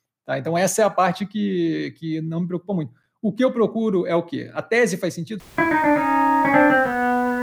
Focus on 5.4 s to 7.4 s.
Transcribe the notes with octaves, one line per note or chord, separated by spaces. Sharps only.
E4
D#4
D4
C#4 D#4
C#4
C4 D4
C4
B3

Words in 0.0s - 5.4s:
Tá? Então, essa é a parte que, que não me preocupa muito. O que eu procuro é o quê? A tese faz sentido?